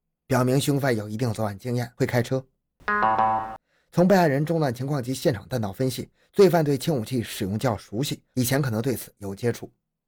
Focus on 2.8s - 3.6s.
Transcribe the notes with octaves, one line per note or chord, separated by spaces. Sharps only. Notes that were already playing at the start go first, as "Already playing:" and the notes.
G#3
A2
A2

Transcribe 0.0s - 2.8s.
表明凶犯有一定作案经验，会开车。